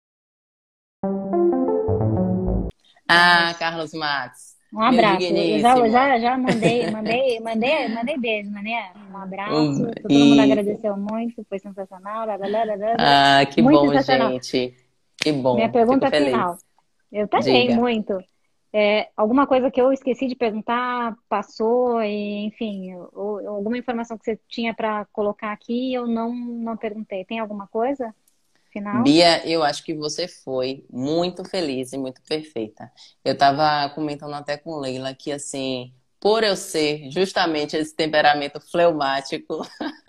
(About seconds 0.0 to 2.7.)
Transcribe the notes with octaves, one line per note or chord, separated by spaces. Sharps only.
G3
F4
C4
A4
G2
A2
F#3
A1